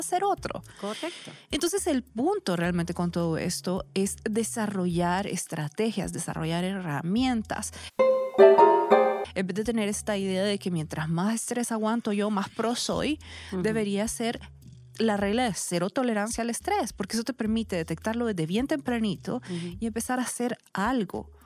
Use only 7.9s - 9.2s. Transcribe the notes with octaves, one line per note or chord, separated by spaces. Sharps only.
C5
G4 D5 E5 A5
F4 G#4 D5 A#5
G#4 C5 D5 G5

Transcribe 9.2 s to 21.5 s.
en vez de tener esta idea de que mientras más estrés aguanto yo, más pro soy, debería ser la regla de cero tolerancia al estrés, porque eso te permite detectarlo desde bien tempranito y empezar a hacer algo